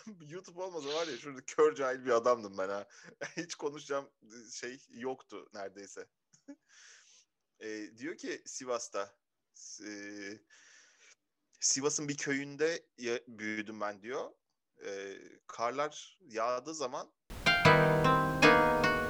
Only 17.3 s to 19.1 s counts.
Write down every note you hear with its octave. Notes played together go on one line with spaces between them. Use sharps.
F5 G5
D#3 G3 B3 D#4 E4
C4
A#3 B3 D#4 G#4 G#5
F#4